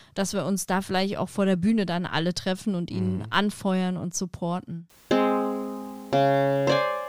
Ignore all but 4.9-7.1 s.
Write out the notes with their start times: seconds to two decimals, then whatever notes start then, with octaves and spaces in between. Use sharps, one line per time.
5.11 G#3 C4
6.13 C#3
6.67 C5 D5 G#5